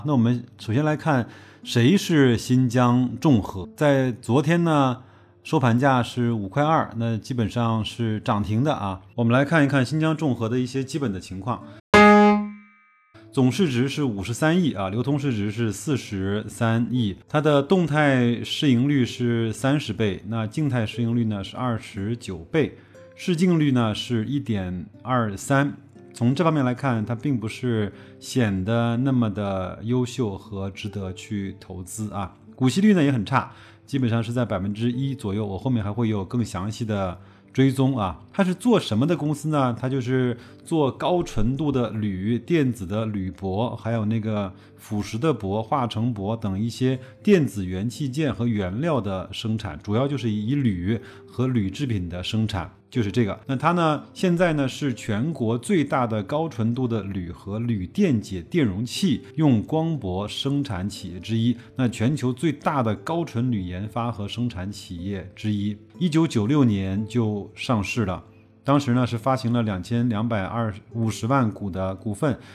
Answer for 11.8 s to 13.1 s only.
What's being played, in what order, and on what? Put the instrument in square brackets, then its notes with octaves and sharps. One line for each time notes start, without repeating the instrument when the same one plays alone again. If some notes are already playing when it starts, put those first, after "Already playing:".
[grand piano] G#3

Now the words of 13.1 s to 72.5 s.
总市值是五十三亿啊，流通市值是四十三亿，它的动态市盈率是三十倍，那静态市盈率呢是二十九倍，市净率呢是一点二三。从这方面来看，它并不是显得那么的优秀和值得去投资啊。股息率呢也很差，基本上是在百分之一左右。我后面还会有更详细的追踪啊。它是做什么的公司呢？它就是做高纯度的铝、电子的铝箔，还有那个腐蚀的箔、化成箔等一些电子元器件和原料的生产，主要就是以铝和铝制品的生产。就是这个，那它呢？现在呢是全国最大的高纯度的铝和铝电解电容器用光箔生产企业之一，那全球最大的高纯铝研发和生产企业之一。一九九六年就上市了，当时呢是发行了两千两百二五十万股的股份，